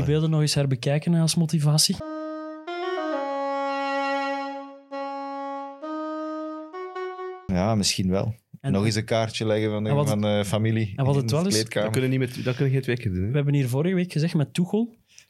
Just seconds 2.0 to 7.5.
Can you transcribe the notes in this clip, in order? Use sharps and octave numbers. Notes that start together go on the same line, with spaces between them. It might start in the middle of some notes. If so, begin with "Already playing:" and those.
Already playing: D#4
F4
F#4
D#4
C#4
C#4
D#4
F#4
F#4
F#4